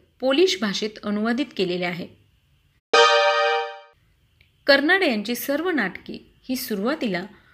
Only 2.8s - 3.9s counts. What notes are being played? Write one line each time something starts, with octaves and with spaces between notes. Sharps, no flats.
A#4 D5 G5 D#6 G6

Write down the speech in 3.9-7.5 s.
कर्नाड यांची सर्व नाटके ही सुरुवातीला